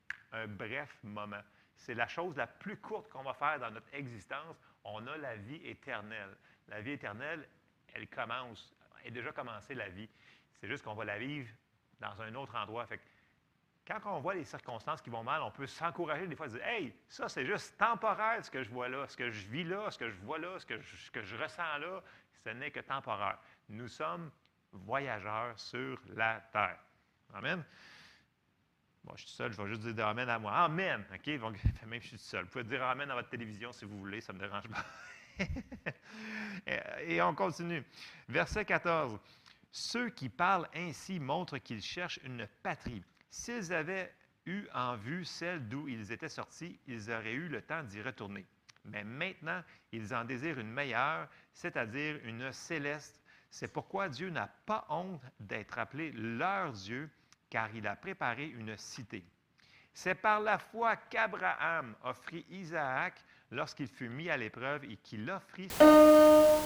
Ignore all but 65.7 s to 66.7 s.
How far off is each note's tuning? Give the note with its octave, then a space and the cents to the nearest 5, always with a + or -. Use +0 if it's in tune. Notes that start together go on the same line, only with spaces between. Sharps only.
D#4 -35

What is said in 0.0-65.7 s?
un bref moment. C'est la chose la plus courte qu'on va faire dans notre existence. On a la vie éternelle. La vie éternelle, elle commence, elle est déjà commencée la vie. C'est juste qu'on va la vivre dans un autre endroit. Quand on voit les circonstances qui vont mal, on peut s'encourager des fois à dire Hey, ça, c'est juste temporaire ce que je vois là, ce que je vis là, ce que je vois là, ce que je, ressens là, ce n'est que temporaire. Nous sommes voyageurs sur la terre. Amen. Bon, je suis seul, je vais juste dire Amen à moi. Amen. OK? même je suis seul. Vous pouvez dire Amen à votre télévision si vous voulez, ça ne me dérange pas. et on continue. Verset 14. Ceux qui parlent ainsi montrent qu'ils cherchent une patrie. S'ils avaient eu en vue celle d'où ils étaient sortis, ils auraient eu le temps d'y retourner. Mais maintenant, ils en désirent une meilleure, c'est-à-dire une céleste. C'est pourquoi Dieu n'a pas honte d'être appelé leur Dieu, car il a préparé une cité. C'est par la foi qu'Abraham offrit Isaac lorsqu'il fut mis à l'épreuve et qu'il offrit